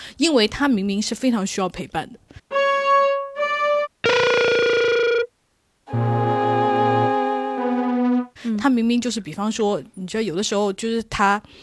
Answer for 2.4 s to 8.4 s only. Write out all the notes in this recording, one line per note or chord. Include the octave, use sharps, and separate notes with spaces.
C#5
D5
A#4 B4
A#2 C4 G#4
B3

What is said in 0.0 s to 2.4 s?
因为他明明是非常需要陪伴的。